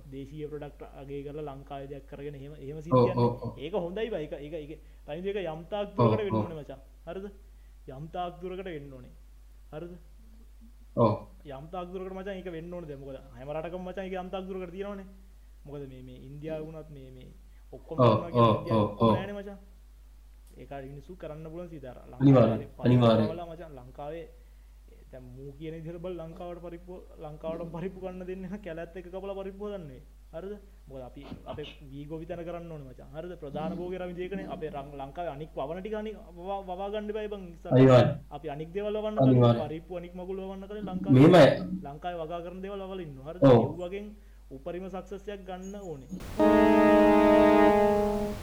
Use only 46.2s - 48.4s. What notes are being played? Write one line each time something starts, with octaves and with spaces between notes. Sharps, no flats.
G#3 A3 D#4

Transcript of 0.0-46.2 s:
දේශීය ප්‍රොඩක්ට් අගේ කරලා ලංකාවේ දෙයක් කරගෙන ඔව්, කියන්නේ. ඔව්. ඒක හොඳයි බයි ඒක ඒක ඒක. තනිද ඒක යම් තාක් දුරකට ඔව්, වෙන්න ඔව්. ඕනේ මචං. හරිද? යම් තාක් දුරකට වෙන්න ඕනේ. හරිද? ඕ යම් තාක් දුරකට මචං ඒක වෙන්න ඕනේ මොකද හැම රටකම මචං ඒක යම් තාක් දුරකට තියෙනවනේ. මොකද මේ මේ ඉන්දියාව වුණත් මේ මේ ඔක්කොම. නෑනේ මචං ඒක අර මිනිස්සු කරන්න පුළුවන් සීදාර අනිවාර්යෙන්, අනිවාර්යෙන්. මචං ලංකාවේ දැන් මූ කියන විදිහට බල ලංකාවට පරිප්පු ලංකාවට පරිප්පු ගන්න දෙන්නේ කැලැත් එක කපලා පරිප්පු හදන්නේ හරිද? මොකද අපි අපේ වීගෝ විතර කරන්න ඕනේ මචං හරිද? ප්‍රධාන භෝගේ රවිදි එකනේ අපේ ලංකාවේ අනික් වවන ටික අනික් වවා ගන්න බෑ බං. අපි අනික් දේවල් වවන්න. කලින් පරිප්පු අනික් මගුල් වවන්න කලින් ලංකාවේ මෙහෙමයි ලංකාවේ වගා කරන දේවල් වල ඉන්නවා. හරිද. ඒ වගේ උපරිම සක්සස් එකක් ගන්න ඕනේ.